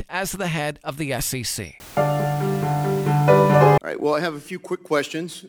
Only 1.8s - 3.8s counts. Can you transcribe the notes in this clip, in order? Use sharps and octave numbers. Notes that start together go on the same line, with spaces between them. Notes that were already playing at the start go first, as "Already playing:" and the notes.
D3 D5 F5
D3
G3
D3
G3
D3
G3 B4 D5
D3 D5
G#4 C5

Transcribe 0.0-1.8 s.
as the head of the SEC.